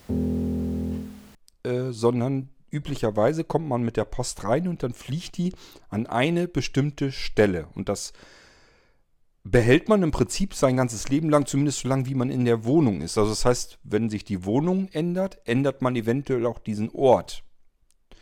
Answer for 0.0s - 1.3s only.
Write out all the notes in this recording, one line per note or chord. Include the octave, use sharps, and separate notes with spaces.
E1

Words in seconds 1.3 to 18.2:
äh, sondern üblicherweise kommt man mit der Post rein und dann fliegt die an eine bestimmte Stelle. Und das behält man im Prinzip sein ganzes Leben lang, zumindest so lange, wie man in der Wohnung ist. Also das heißt, wenn sich die Wohnung ändert, ändert man eventuell auch diesen Ort.